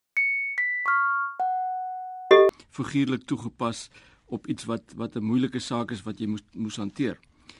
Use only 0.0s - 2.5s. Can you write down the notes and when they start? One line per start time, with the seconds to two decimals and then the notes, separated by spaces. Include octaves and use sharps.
0.17 C#7
0.58 B6
0.86 C#6 F6
1.40 F#5
2.31 G4 A4 D#5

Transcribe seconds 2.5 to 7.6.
figuurlik toegepas op iets wat wat 'n moeilike saak is wat jy moes moes hanteer.